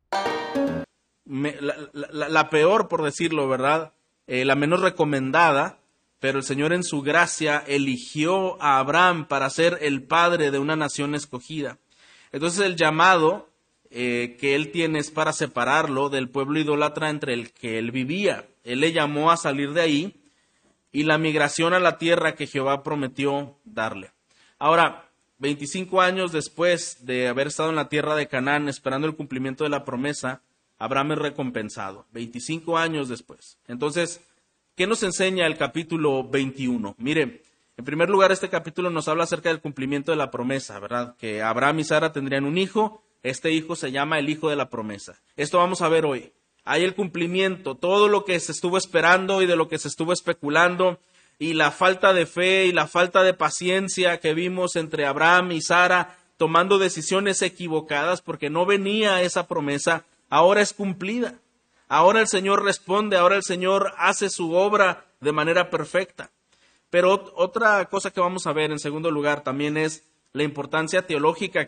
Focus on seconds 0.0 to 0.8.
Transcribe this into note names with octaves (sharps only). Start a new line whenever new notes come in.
G3 G4
D#3 D#4 A#4 A#5
C#4
E2